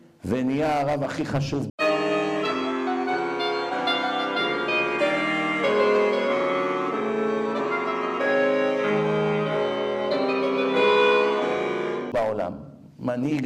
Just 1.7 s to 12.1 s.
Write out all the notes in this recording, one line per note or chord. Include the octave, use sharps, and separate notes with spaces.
G2 D#3 G#3 D#5
D#5
F2 C3 F3 E5
E5
F#5
E2 C#3 F3 F#5
F5
C3 E3 G3 B3 D4 F#5
F5
F#5
F5
D2 C#3 F3 A#3 F5
D#5
G2 D#3 G3 A#3 D5
F#2 C#3 E3 G#3 B3 C#5
C5
C5
C#5
F2 D3 F#3 A#3 C#4
D#2 C#3 E3 A3
F2 C#3 F#3 A#3 D5
F5
E5
D#5
C3 D#3 G#3 C4 C#5
D#2 D#3 G#3
E2 B2 G#3 C#4
D#2 C#3 E3 G3 C4 D5
D#5
C#5
B4
F2 C#3 E3 G#3 B4
F#2 D3 F3 G#3 B3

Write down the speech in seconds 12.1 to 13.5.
בעולם, מנהיג